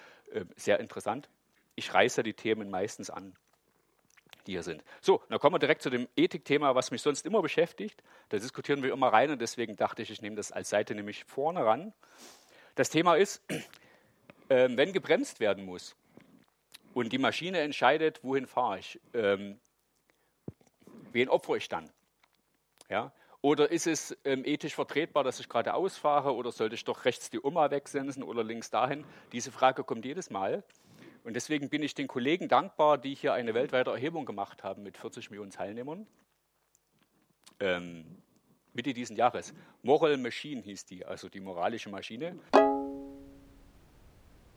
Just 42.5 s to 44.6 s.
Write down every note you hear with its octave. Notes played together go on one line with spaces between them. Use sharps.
C#4 G#4 E5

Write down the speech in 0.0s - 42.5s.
äh, sehr interessant. Ich reiße die Themen meistens an die hier sind. So, dann kommen wir direkt zu dem Ethikthema, was mich sonst immer beschäftigt. Da diskutieren wir immer rein und deswegen dachte ich, ich nehme das als Seite nämlich vorne ran. Das Thema ist, äh, wenn gebremst werden muss und die Maschine entscheidet, wohin fahre ich, ähm, wen opfere ich dann? Ja? Oder ist es ähm, ethisch vertretbar, dass ich gerade ausfahre oder sollte ich doch rechts die Oma wegsensen oder links dahin? Diese Frage kommt jedes Mal. Und deswegen bin ich den Kollegen dankbar, die hier eine weltweite Erhebung gemacht haben mit 40 Millionen Teilnehmern. Ähm, Mitte diesen Jahres. Moral Machine hieß die, also die moralische Maschine.